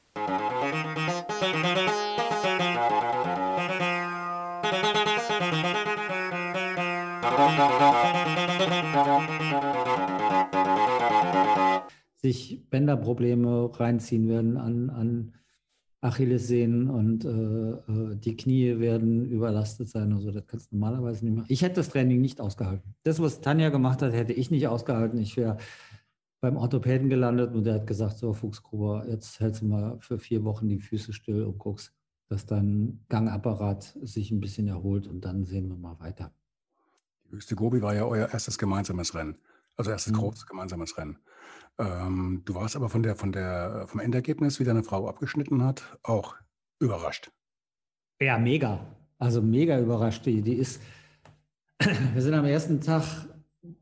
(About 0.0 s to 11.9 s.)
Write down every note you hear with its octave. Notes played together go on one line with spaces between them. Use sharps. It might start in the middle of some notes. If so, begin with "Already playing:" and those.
G#2
F#2
G#2
B2
C#3
D#3
D#3
D#3
F3
G#3
F#3
D#3
F3
F#3
G#3
A#3
G#3
F#3
F3
A#2
G#2
A#2
B2
F2
F#2
F3
F#3
F3
G#3
F#3
G#3
G#3
G#3
A#3
G#3
F3
D#3
F3
G#3
G#3
G#3
F#3
F3
F#3
F3
A#2
B2
C#3
D#3
C#3
B2
C#3
A#2
F3
F3
D#3
F3
F3
F#3
D#3
F3
D#3
C#3
C#3
D#3
D#3
D#3
C#3
C#3
B2
B2
F#2
F#2
G#2
F#2
F#2
F#2
G#2
B2
A#2
G#2
F2
F#2
G#2
F#2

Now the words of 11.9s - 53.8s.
sich Bänderprobleme reinziehen werden an, an Achillessehnen und äh, äh die Knie werden überlastet sein. Also das kannst du normalerweise nicht machen. Ich hätte das Training nicht ausgehalten. Das, was Tanja gemacht hat, hätte ich nicht ausgehalten. Ich wäre beim Orthopäden gelandet und der hat gesagt, so Fuchsgruber, jetzt hältst du mal für vier Wochen die Füße still und guckst, dass dein Gangapparat sich ein bisschen erholt und dann sehen wir mal weiter. Die höchste Gobi war ja euer erstes gemeinsames Rennen. Also erstes mhm. großes gemeinsames Rennen. Ähm, du warst aber von der, von der, vom Endergebnis, wie deine Frau abgeschnitten hat, auch überrascht. Ja, mega. Also mega überrascht. Die, die ist, wir sind am ersten Tag